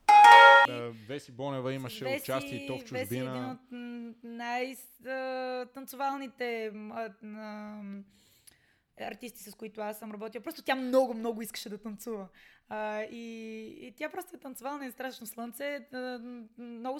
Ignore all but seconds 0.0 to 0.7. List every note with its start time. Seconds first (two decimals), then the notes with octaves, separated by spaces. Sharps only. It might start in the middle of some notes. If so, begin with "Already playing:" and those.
0.09 G#4
0.24 A#4
0.31 C#4